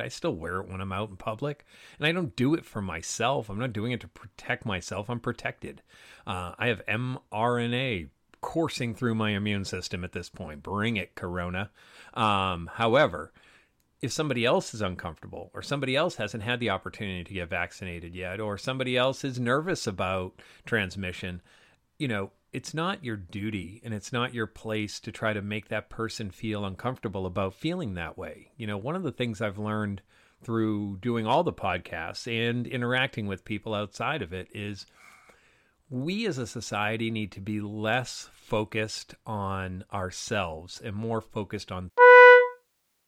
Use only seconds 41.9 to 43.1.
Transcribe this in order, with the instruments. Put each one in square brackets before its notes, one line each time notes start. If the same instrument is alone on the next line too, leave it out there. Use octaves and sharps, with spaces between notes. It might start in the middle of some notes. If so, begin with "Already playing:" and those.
[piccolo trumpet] B4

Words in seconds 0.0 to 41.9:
I still wear it when I'm out in public. And I don't do it for myself. I'm not doing it to protect myself. I'm protected. Uh, I have mRNA coursing through my immune system at this point. Bring it, Corona. Um, however, if somebody else is uncomfortable or somebody else hasn't had the opportunity to get vaccinated yet or somebody else is nervous about transmission, you know, it's not your duty and it's not your place to try to make that person feel uncomfortable about feeling that way. You know, one of the things I've learned through doing all the podcasts and interacting with people outside of it is we as a society need to be less focused on ourselves and more focused on